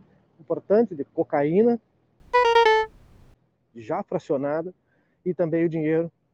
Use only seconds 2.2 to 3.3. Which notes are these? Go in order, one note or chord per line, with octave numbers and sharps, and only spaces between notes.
B4
A#4
A#4
A4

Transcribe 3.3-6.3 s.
já fracionada e também o dinheiro